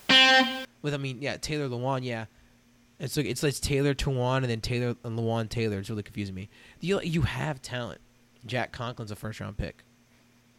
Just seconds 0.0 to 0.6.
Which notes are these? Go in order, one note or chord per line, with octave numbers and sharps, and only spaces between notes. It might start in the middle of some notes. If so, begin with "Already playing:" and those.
C4